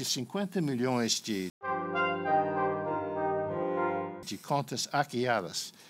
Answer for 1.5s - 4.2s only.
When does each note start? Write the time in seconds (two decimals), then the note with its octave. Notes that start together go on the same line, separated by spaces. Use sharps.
1.63 G2 F3 G4 C5
1.94 C5 F5
2.25 G2 D#3 D#5 G5
2.55 G4 C5
2.85 G2 D#3 F4 A#4
3.16 D#4 G4
3.46 G2 F3
3.76 F4 A#4